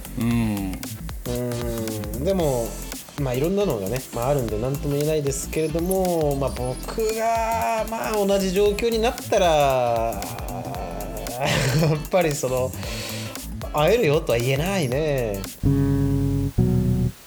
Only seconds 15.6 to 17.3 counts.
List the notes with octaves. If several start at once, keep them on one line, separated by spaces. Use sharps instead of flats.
G1 C#3
D#1 B2 F#3